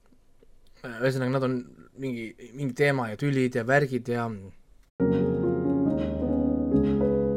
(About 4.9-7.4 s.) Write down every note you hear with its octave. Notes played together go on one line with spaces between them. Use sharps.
F2 C#3 F#3 A#3 A#4
G#4
F4
C#4
D#2 D#3 G#3 D#4
B3
C#4
C#2 C#3 G#3 G#4
B4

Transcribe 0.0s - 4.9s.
ühesõnaga nad on mingi, mingi teema ja tülid ja värgid ja